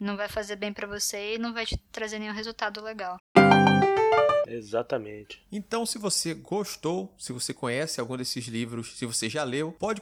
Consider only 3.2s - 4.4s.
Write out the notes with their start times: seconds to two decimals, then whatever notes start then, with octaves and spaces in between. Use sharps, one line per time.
3.36 G2 D3 G3 C4 G4 F5
3.51 G5
3.67 G5
3.82 G4
3.97 A4
4.12 F5
4.17 D5
4.29 D5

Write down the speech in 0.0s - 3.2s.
Não vai fazer bem para você e não vai te trazer nenhum resultado legal.